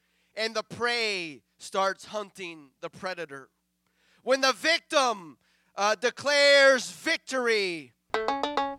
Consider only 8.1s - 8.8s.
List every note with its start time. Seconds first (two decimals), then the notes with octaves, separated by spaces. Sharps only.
8.14 A3
8.28 C#4
8.43 D4
8.57 C#4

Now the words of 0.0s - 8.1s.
and the prey starts hunting the predator? When the victim uh, declares victory